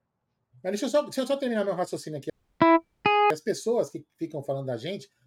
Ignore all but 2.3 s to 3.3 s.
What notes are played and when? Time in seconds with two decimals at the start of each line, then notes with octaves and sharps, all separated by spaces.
2.62 E4
3.06 G#4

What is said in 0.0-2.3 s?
Mas deixa eu, só, deixa eu só terminar meu raciocínio aqui.